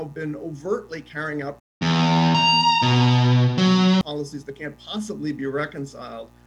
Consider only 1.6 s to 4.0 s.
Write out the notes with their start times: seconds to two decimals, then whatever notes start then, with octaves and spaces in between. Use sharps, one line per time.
1.82 E2
2.35 A#5
2.82 B2
3.58 F#3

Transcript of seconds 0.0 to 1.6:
been overtly carrying out